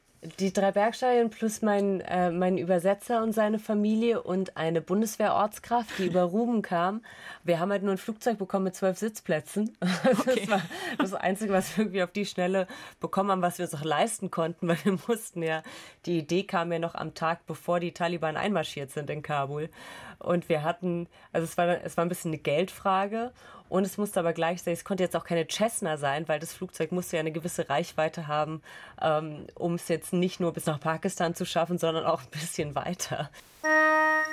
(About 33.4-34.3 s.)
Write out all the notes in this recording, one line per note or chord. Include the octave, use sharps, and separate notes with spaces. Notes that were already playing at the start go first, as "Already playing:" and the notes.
D#4 A#6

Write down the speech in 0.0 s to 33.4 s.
Die drei Bergsteigen plus mein, äh, mein Übersetzer und seine Familie und eine Bundeswehrortskraft, die über Ruben kam. Wir haben halt nur ein Flugzeug bekommen mit zwölf Sitzplätzen. Okay. Das war das Einzige, was wir irgendwie auf die Schnelle bekommen haben, was wir uns auch leisten konnten, weil wir mussten ja, die Idee kam ja noch am Tag, bevor die Taliban einmarschiert sind in Kabul. Und wir hatten, also es war, es war ein bisschen eine Geldfrage und es musste aber gleichzeitig, es konnte jetzt auch keine Cessna sein, weil das Flugzeug musste ja eine gewisse Reichweite haben, ähm, um es jetzt nicht nur bis nach Pakistan zu schaffen, sondern auch ein bisschen weiter.